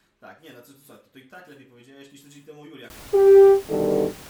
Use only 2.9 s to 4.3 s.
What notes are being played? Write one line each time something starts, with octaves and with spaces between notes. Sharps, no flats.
G4
G2 B2 D3 D#3 G3 A4